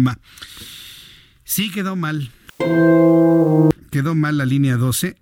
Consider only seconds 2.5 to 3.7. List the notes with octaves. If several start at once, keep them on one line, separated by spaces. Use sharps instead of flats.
E3 C5
D#3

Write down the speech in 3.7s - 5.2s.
quedó mal la línea 12.